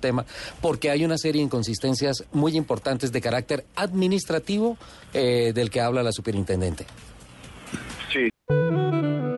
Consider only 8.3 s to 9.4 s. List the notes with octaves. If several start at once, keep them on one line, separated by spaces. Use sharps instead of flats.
D3 B4
E3
E4
D3 F#4
E4
D4
B3